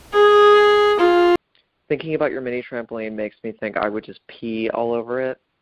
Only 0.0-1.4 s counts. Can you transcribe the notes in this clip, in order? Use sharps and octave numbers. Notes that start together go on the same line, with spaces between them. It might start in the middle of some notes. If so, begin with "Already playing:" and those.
G#4
F4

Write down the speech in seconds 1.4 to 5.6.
thinking about your mini trampoline makes me think I would just pee all over it